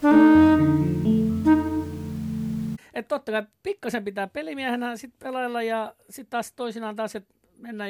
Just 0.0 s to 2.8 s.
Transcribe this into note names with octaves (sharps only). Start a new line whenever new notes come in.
D4
A3 D#4
F2
D3
F3
A3
F2
D#4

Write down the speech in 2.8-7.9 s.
et totta kai pikkasen pitää pelimiehenä sitten pelailla ja sitten taas toisinaan taas, että mennään